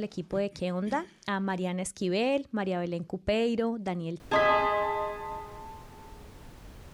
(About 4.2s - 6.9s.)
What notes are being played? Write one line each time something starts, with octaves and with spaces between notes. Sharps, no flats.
G#4 D#5 A5 C6 B6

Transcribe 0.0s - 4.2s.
equipo de ¿Qué onda? A Mariana Esquivel, María Belén Cupeiro, Daniel